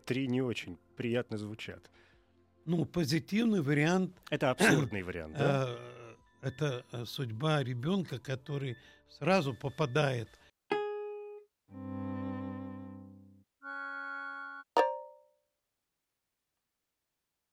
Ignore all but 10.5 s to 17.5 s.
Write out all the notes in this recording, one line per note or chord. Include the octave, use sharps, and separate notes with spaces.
G#4
G2 C4
C#4 C#6 F6 F#6
C5 D5 A#5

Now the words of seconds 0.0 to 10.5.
три не очень приятно звучат. Ну, позитивный вариант... Это абсурдный вариант, да? Э, это э, судьба ребенка, который сразу попадает